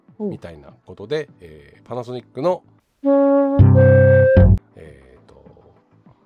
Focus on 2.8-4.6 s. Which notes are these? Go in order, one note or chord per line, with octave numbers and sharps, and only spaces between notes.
C#4
G2 C3
C5
G#1 F#2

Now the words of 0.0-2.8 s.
みたいなことで、えーパナソニックの、